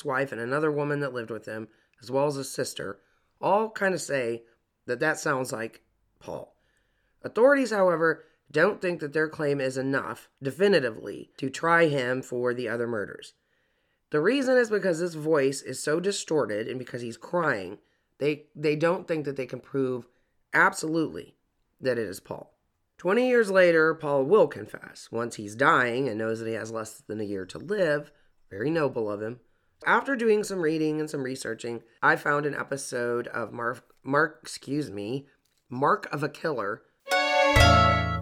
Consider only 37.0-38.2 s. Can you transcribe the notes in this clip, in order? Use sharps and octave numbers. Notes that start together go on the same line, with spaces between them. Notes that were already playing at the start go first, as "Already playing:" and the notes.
D4 C#5 F#5
E2 A2 E5 F5